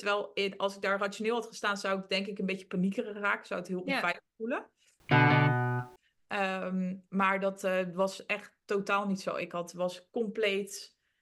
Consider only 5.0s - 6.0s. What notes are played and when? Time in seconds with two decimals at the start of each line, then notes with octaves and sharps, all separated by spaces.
5.11 B2 D3
5.30 B2